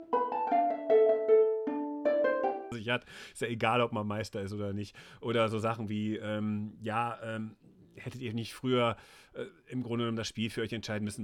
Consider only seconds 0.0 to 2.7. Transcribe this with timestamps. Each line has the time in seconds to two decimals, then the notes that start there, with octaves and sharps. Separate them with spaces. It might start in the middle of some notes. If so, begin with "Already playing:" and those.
Already playing: E4
0.13 B4 B5
0.32 A5
0.47 G5
0.51 D4 F5
0.70 E5
0.90 A4 E5
1.09 E5
1.28 A4
1.67 D4
2.05 E4 D5
2.24 C5
2.43 G4 G5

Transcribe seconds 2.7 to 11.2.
sich hat? Ist ja egal, ob man Meister ist oder nicht. Oder so Sachen wie, ähm, ja, ähm, hättet ihr nicht früher äh, im Grunde genommen das Spiel für euch entscheiden müssen?